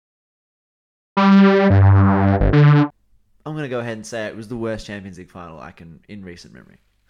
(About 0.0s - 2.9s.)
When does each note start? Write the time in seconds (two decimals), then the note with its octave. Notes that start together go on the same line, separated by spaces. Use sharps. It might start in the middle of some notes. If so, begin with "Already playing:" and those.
1.17 G3
1.70 G2
2.40 G1
2.53 D3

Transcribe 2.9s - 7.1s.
I'm gonna go ahead and say it was the worst Champions League final I can in recent memory.